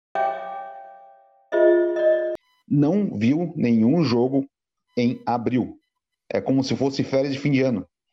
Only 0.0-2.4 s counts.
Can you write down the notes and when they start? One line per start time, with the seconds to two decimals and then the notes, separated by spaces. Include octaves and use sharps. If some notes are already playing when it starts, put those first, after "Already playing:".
0.15 C#5 E5 F5 G5 G#5 D6
1.52 F4 G#4 C5 D#5 E5
1.96 D5 D#5